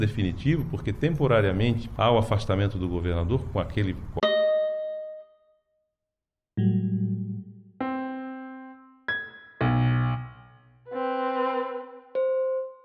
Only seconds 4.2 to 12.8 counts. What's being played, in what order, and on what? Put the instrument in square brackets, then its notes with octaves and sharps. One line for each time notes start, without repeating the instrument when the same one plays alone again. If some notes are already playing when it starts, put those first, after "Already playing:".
[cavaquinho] D#5
[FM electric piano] A2 F#3 G3
[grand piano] C4
G#6
B1
[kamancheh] C4 B4
[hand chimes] C5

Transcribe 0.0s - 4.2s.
definitivo, porque temporariamente há o afastamento do governador com aquele, com